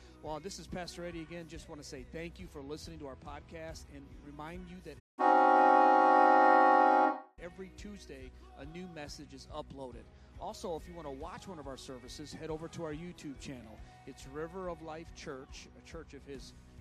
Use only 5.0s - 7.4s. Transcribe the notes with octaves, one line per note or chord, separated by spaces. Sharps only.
C4 C#4 D#4 F#4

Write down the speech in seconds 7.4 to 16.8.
every Tuesday a new message is uploaded. Also, if you want to watch one of our services, head over to our YouTube channel. It's River of Life Church, a church of His